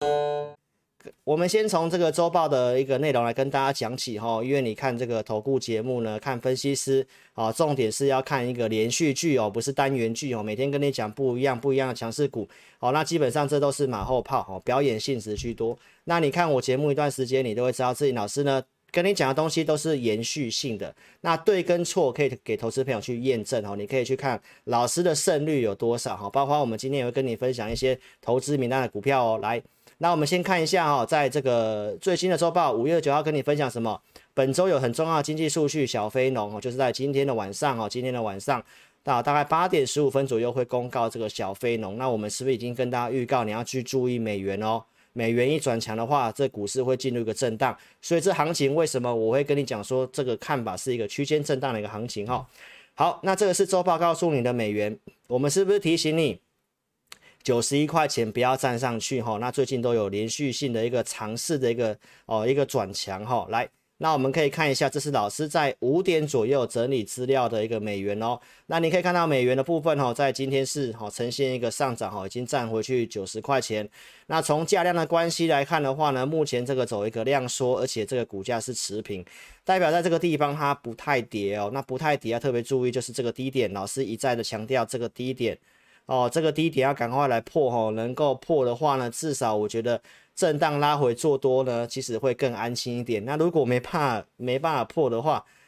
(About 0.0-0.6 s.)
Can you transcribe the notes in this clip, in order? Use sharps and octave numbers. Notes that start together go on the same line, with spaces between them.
D3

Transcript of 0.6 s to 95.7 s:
我们先从这个周报的一个内容来跟大家讲起哈，因为你看这个投顾节目呢，看分析师啊，重点是要看一个连续剧哦，不是单元剧哦，每天跟你讲不一样不一样的强势股，好，那基本上这都是马后炮哦，表演性质居多。那你看我节目一段时间，你都会知道，自己老师呢跟你讲的东西都是延续性的，那对跟错可以给投资朋友去验证哦，你可以去看老师的胜率有多少哈，包括我们今天也会跟你分享一些投资名单的股票哦，来。那我们先看一下哈，在这个最新的周报，五月九号跟你分享什么？本周有很重要的经济数据，小非农哦，就是在今天的晚上哦，今天的晚上到大概八点十五分左右会公告这个小非农。那我们是不是已经跟大家预告，你要去注意美元哦？美元一转强的话，这股市会进入一个震荡。所以这行情为什么我会跟你讲说，这个看法是一个区间震荡的一个行情哈？好，那这个是周报告诉你的美元，我们是不是提醒你？九十一块钱不要站上去哈，那最近都有连续性的一个尝试的一个哦一个转强哈，来，那我们可以看一下，这是老师在五点左右整理资料的一个美元哦，那你可以看到美元的部分哈，在今天是哈呈现一个上涨哈，已经站回去九十块钱，那从价量的关系来看的话呢，目前这个走一个量缩，而且这个股价是持平，代表在这个地方它不太跌哦，那不太跌要特别注意，就是这个低点，老师一再的强调这个低点。哦，这个低点要赶快来破哈，能够破的话呢，至少我觉得震荡拉回做多呢，其实会更安心一点。那如果没怕没办法破的话，